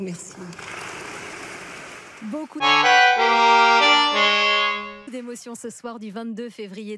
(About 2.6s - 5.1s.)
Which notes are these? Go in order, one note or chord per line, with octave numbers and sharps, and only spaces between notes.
D3 C#5 G#5
B4 F#5 G5
A#3 G4 A#4
D4 D5
G#3 C#5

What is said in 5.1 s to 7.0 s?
d'émotions ce soir du 22 février